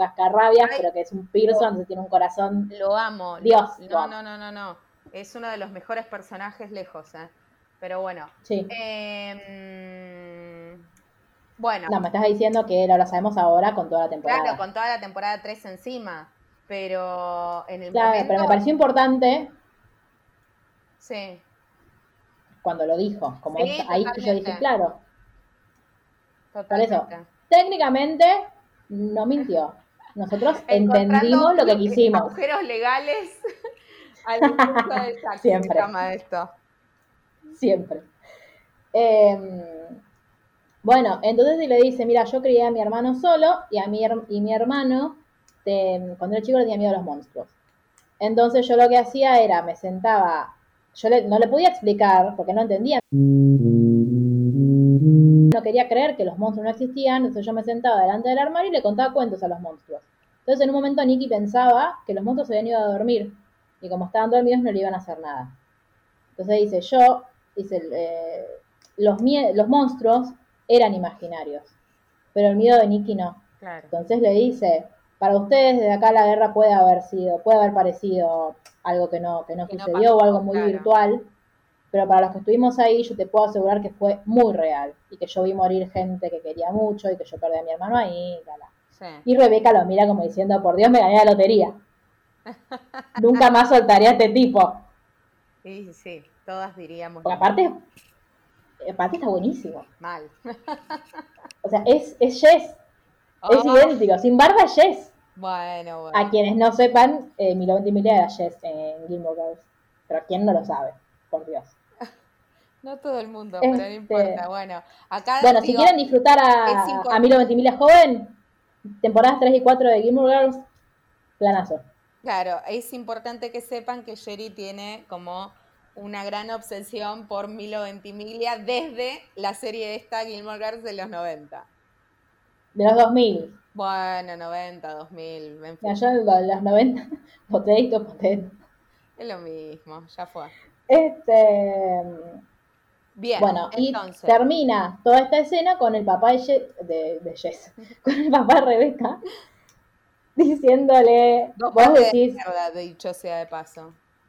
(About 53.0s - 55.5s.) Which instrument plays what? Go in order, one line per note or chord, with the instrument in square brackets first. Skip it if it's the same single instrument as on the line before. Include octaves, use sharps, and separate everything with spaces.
[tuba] C#3
A#2
B2
C#3
D#3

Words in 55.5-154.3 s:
no quería creer que los monstruos no existían, entonces yo me sentaba delante del armario y le contaba cuentos a los monstruos. Entonces en un momento Nicky pensaba que los monstruos se habían ido a dormir y como estaban dormidos no le iban a hacer nada. Entonces dice, yo, dice, eh, los, los monstruos eran imaginarios, pero el miedo de Nicky no. Claro. Entonces le dice, para ustedes desde acá la guerra puede haber sido, puede haber parecido algo que no, que no Que no sucedió pasó, o algo muy claro. virtual, pero para los que estuvimos ahí yo te puedo asegurar que fue muy real y que yo vi morir gente que quería mucho y que yo perdí a mi hermano ahí, la. Sí. Y Rebeca lo mira como diciendo, por Dios me gané la lotería. Nunca más soltaría a este tipo. Sí, sí, todas diríamos Porque aparte, aparte está buenísimo. mal. O sea, es, es Jess. Es Oh, idéntico. Sin barba es Jess. bueno, bueno. A quienes no sepan, eh, Milo Ventimiglia era Jess en Gilmore Girls. Pero a quien no lo sabe, por Dios. No todo el mundo, pero no Este- importa. Bueno, acá Bueno, si quieren disfrutar a, a Milo Ventimiglia joven, temporadas 3 y 4 de Gilmore Girls, planazo. claro, es importante que sepan que Sherry tiene como una gran obsesión por Milo Ventimiglia desde la serie esta Gilmore Girls de los 90. De los 2000. Bueno, 90, 2000, en fin, yo en lo- los 90, potato, potato. es lo mismo, ya fue. Este, Bien, bueno, y entonces, termina toda esta escena con el papá de, Ye- de, de Jess, con el papá de Rebeca, diciéndole, dos vos partes de decís, mierda, dicho sea de paso.